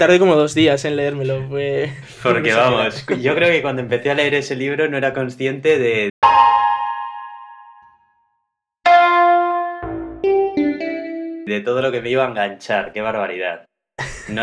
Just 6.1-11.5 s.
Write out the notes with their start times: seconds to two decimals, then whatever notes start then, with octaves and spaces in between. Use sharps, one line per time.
6.23 G#5 A#5 C6
8.86 F4
9.82 A1
10.24 G4
10.57 D4
10.80 E4